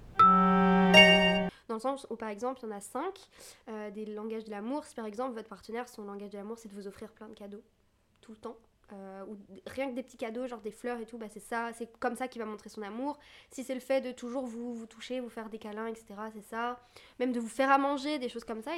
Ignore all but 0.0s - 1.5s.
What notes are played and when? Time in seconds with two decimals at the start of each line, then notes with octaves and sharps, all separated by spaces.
0.19 F#3 G4 E6
0.94 D#5 A#5 C#7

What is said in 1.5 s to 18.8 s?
Dans le sens où par exemple il y en a cinq euh, des langages de l'amour. Si par exemple votre partenaire son langage de l'amour c'est de vous offrir plein de cadeaux tout le temps euh, ou rien que des petits cadeaux genre des fleurs et tout bah c'est ça c'est comme ça qu'il va montrer son amour. Si c'est le fait de toujours vous vous toucher vous faire des câlins etc c'est ça. Même de vous faire à manger des choses comme ça.